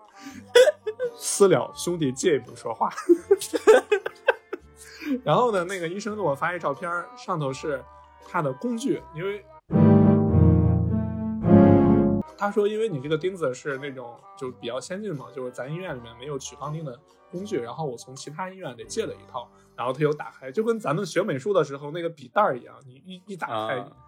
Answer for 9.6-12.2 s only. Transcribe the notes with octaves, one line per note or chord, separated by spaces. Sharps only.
G#2 D#3 E3 G3 A3
F2 A#2 D#3
A3
G1 G#2 F3 G#3 A3 C#4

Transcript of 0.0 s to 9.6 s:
私了兄弟借一步说话。然后呢，那个医生给我发一照片，上头是他的工具，因为